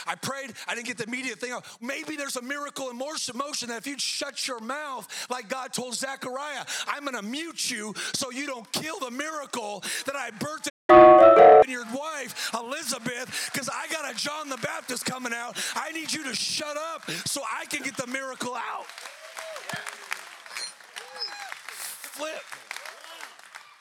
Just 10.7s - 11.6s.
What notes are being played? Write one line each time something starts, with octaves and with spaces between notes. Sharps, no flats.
E4 F4 D#5 F#5 C#6 D#6
C#5 E5 E6
A4 A#4 C#5 D#5 F5 F#5